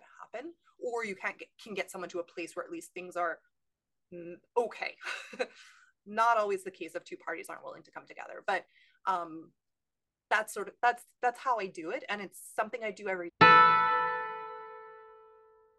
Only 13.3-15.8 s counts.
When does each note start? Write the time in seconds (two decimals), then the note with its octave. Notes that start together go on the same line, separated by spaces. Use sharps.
13.41 A4 B4